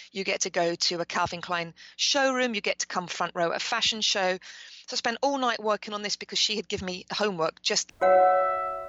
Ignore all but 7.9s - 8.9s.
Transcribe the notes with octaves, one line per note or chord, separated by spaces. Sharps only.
F#4 C#5 E5 F#5